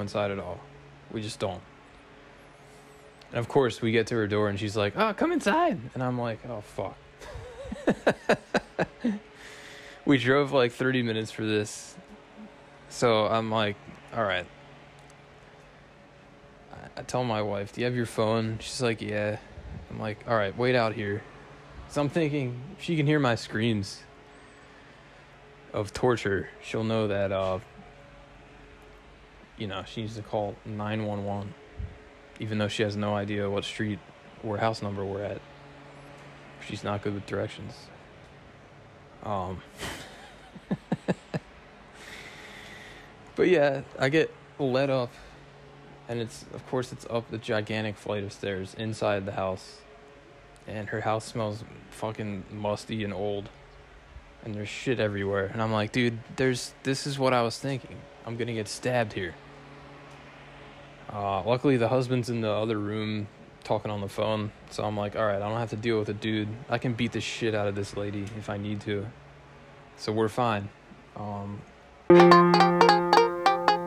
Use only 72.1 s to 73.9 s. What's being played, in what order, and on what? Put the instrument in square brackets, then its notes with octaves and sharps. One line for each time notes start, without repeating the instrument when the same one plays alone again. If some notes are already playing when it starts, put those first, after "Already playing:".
Already playing: [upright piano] F3
[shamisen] G4
F4
G#4
G4
A#4
G#4
G#4
A#4
G4
G#4